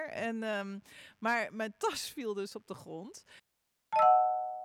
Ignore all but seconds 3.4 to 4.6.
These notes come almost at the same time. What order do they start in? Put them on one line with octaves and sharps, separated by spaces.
A5 D#5 E6 F#5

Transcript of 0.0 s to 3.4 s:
En, ehm, maar mijn tas viel dus op de grond.